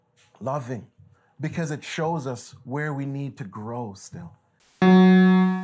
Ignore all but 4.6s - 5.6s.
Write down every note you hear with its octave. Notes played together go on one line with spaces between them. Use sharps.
F#3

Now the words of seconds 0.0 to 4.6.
loving because it shows us where we need to grow still.